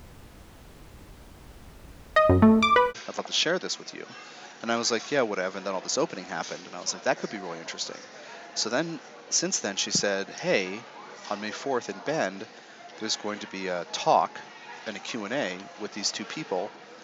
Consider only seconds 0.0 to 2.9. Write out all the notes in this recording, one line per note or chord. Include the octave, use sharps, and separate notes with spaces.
D#5
F#2
A3
D6
B4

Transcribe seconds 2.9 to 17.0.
I'd love to share this with you. And I was like, yeah, whatever. And then all this opening happened, and I was like, that could be really interesting. So then, since then, she said, hey, on May 4th in Bend, there's going to be a talk and a Q&A with these two people.